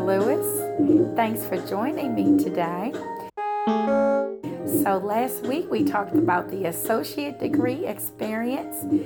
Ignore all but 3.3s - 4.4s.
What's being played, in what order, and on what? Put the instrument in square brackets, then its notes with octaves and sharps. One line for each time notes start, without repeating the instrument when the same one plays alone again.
[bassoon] G#4
[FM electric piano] A3 G4
[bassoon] C#4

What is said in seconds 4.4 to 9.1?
So, last week we talked about the associate degree experience,